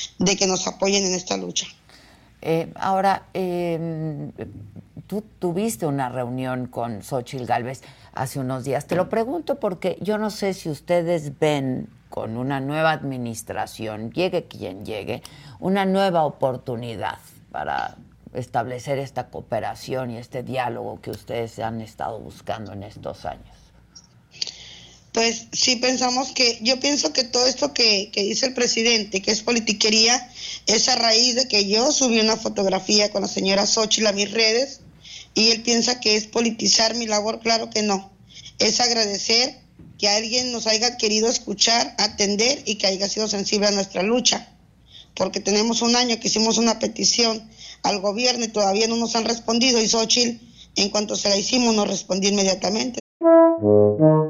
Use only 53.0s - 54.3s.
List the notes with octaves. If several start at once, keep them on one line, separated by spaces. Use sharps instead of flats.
E4
G#2
D#3